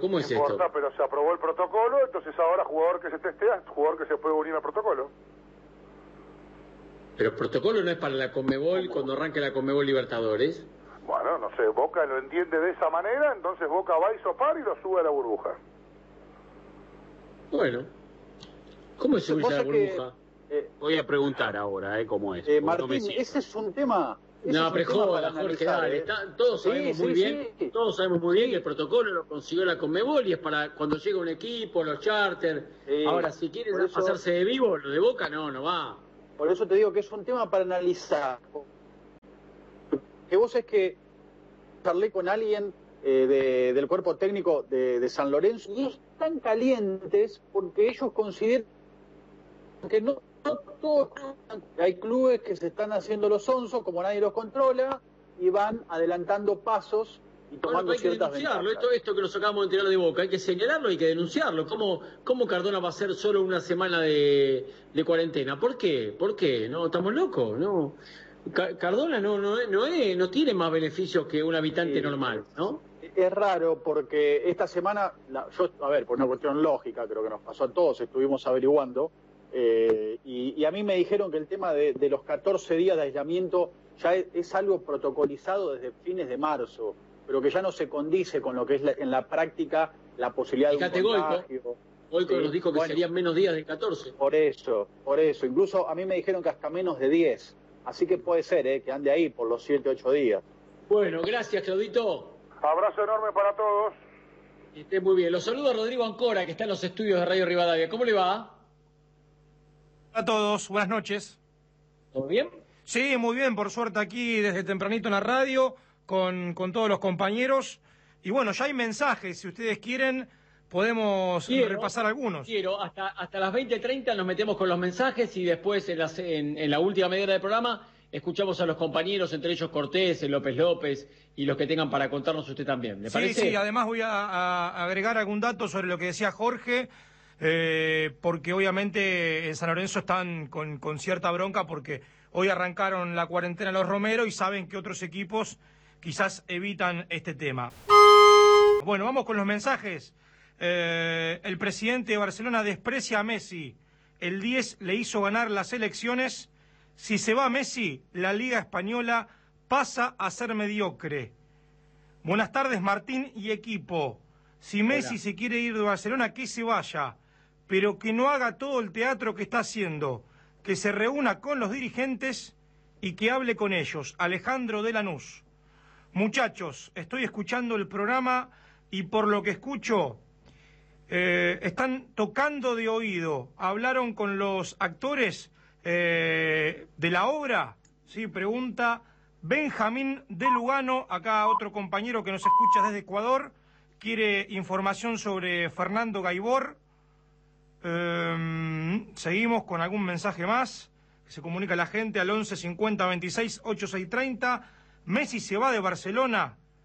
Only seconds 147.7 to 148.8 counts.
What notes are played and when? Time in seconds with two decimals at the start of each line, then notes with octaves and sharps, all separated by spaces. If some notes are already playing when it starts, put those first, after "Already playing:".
147.90 G#4 C6 D#6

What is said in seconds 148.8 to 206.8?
Bueno, vamos con los mensajes. Eh, el presidente de Barcelona desprecia a Messi. El 10 le hizo ganar las elecciones. Si se va Messi, la Liga Española pasa a ser mediocre. Buenas tardes, Martín y equipo. Si Messi se quiere ir de Barcelona, que se vaya, pero que no haga todo el teatro que está haciendo, que se reúna con los dirigentes y que hable con ellos. Alejandro de Lanús. Muchachos, estoy escuchando el programa y por lo que escucho, eh, están tocando de oído. Hablaron con los actores eh, de la obra. Sí, pregunta Benjamín de Lugano, acá otro compañero que nos escucha desde Ecuador, quiere información sobre Fernando Gaibor. Eh, seguimos con algún mensaje más que se comunica a la gente al 11 50 26 86 30. Messi se va de Barcelona.